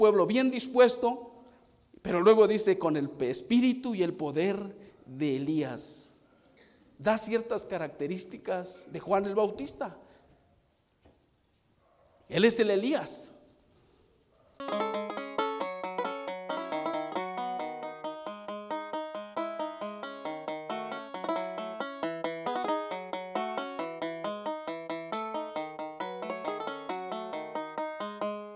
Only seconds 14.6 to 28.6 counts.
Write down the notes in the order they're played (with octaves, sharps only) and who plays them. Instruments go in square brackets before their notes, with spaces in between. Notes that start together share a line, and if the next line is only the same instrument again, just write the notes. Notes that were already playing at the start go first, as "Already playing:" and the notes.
Already playing: [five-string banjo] C#4
G#3 G#4
A4
G#3
G#4
C#4
C#4 A4
F#3 C#5
F#3
B4
C#4 A4
F#3
C#4 D#4
E4
D#3
E4
D#3
G#4
F#3 F#4
B3
D#3
D#4
D#4
G#3
G#3
D#4
D#4
G#3
G#3 E4
D#4
G#3
C#4
D#3
D#3
A3 F#4
C#4
F#3
F#4
E4
F#3
A3
C#4
E3
E3
B3 G#4
F#4
D#4 G#4
F#3
F#3
A3 F#4
C#4
E3
E3
G#3
D#4
E3
E3
A3 A4
D#4
D#3
D#3
F#3 B4
A3
C#5
D#3 G#4
A4
C#4
F#3 F#4
A3
D#3
D#4
D#4
G#3
G#3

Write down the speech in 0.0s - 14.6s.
pueblo bien dispuesto, pero luego dice con el espíritu y el poder de Elías. Da ciertas características de Juan el Bautista. Él es el Elías.